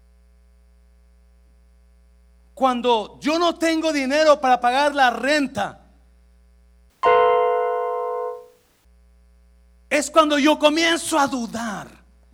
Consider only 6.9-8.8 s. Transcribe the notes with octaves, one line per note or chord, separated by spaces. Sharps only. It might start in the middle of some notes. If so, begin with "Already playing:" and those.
A4 B4 F5 A#5 C6